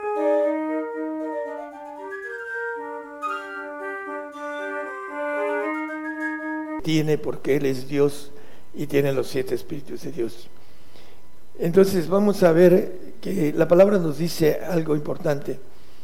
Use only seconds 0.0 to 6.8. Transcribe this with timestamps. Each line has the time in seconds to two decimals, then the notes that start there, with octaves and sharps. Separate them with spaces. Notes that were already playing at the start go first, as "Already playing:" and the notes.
Already playing: G#4
0.14 D#4 D5
0.41 D#4
0.67 A#4
0.93 D#4
1.19 A#4 D#5
1.32 D5
1.45 D4 D#5
1.57 F5
1.70 D4 G5
1.84 G#5
1.96 G4 A#5
2.09 G#6
2.22 A#4 G#6
2.30 G6
2.38 F6
2.45 A#4 G6
2.75 D4
3.00 D4
3.22 D#6
3.27 G4 F6
3.53 D4
3.79 G4
4.05 D4
4.30 D4 D6
4.57 G4
4.83 C5
5.08 D4
5.34 G#4 C6
5.48 A#5
5.60 D#4 C6
5.73 F6
5.87 D#4 G6
6.04 G#6
6.13 D#4
6.21 G#6
6.38 D#4 G#6
6.64 D#4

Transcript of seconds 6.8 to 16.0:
tiene porque Él es Dios y tiene los siete espíritus de Dios. Entonces vamos a ver que la palabra nos dice algo importante.